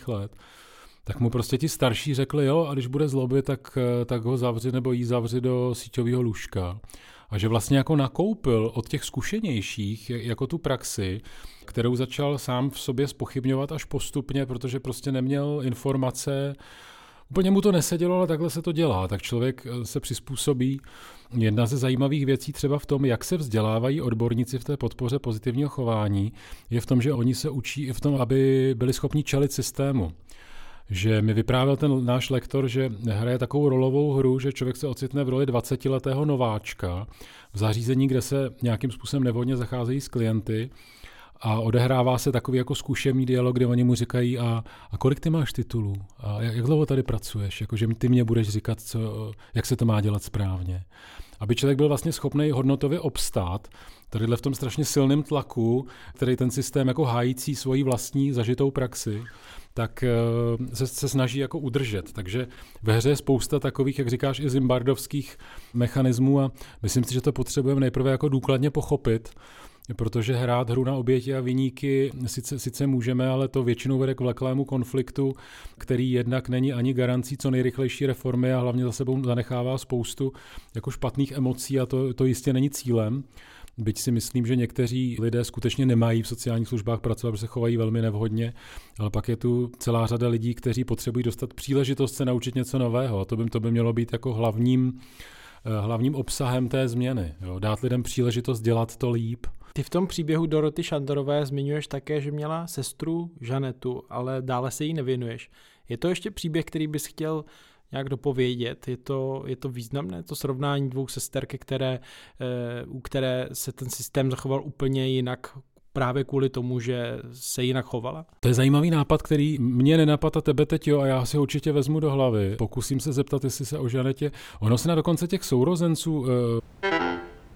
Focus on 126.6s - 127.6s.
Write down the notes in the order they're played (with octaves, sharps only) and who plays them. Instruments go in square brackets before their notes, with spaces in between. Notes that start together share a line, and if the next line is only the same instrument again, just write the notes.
[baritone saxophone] G3
E3
F2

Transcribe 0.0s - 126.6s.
let, tak mu prostě ti starší řekli, jo, a když bude zlobit, tak, eh, tak ho zavři nebo jí zavři do síťového lůžka. A že vlastně jako nakoupil od těch zkušenějších jako tu praxi, kterou začal sám v sobě spochybňovat až postupně, protože prostě neměl informace, Úplně mu to nesedělo, ale takhle se to dělá. Tak člověk eh, se přizpůsobí. Jedna ze zajímavých věcí třeba v tom, jak se vzdělávají odborníci v té podpoře pozitivního chování, je v tom, že oni se učí i v tom, aby byli schopni čelit systému že mi vyprávěl ten náš lektor, že hraje takovou rolovou hru, že člověk se ocitne v roli 20-letého nováčka v zařízení, kde se nějakým způsobem nevhodně zacházejí s klienty a odehrává se takový jako zkušený dialog, kde oni mu říkají, a, a kolik ty máš titulů? A jak, jak dlouho tady pracuješ? Jako, že ty mě budeš říkat, co, jak se to má dělat správně. Aby člověk byl vlastně schopný hodnotově obstát tadyhle v tom strašně silném tlaku, který ten systém jako hájící svoji vlastní zažitou praxi, tak eh, se, se snaží jako udržet. Takže ve hře je spousta takových, jak říkáš, i zimbardovských mechanismů a myslím si, že to potřebujeme nejprve jako důkladně pochopit, protože hrát hru na oběti a vyníky sice, sice můžeme, ale to většinou vede k vleklému konfliktu, který jednak není ani garancí co nejrychlejší reformy a hlavně za sebou zanechává spoustu jako špatných emocí a to, to jistě není cílem. Byť si myslím, že někteří lidé skutečně nemají v sociálních službách pracovat, protože se chovají velmi nevhodně, ale pak je tu celá řada lidí, kteří potřebují dostat příležitost se naučit něco nového. A to by, to by mělo být jako hlavním eh, hlavním obsahem té změny. Jo? Dát lidem příležitost dělat to líp. Ty v tom příběhu Doroty Šandorové zmiňuješ také, že měla sestru Žanetu, ale dále se jí nevěnuješ. Je to ještě příběh, který bys chtěl nějak dopovědět. Je to, je to významné, to srovnání dvou sester, které, eh, u které se ten systém zachoval úplně jinak právě kvůli tomu, že se jinak chovala? To je zajímavý nápad, který mě nenapadá tebe teď jo a já si ho určitě vezmu do hlavy. Pokusím se zeptat, jestli se o Žanetě... Ono se na dokonce těch sourozenců uh,